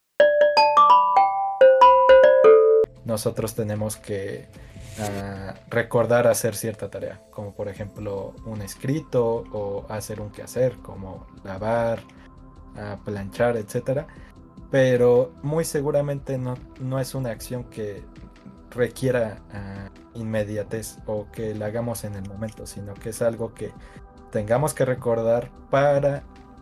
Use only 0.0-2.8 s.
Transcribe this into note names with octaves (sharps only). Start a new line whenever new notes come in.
D5
D5
A5
D6
B5
G5
C5
B5
C5
D5
A4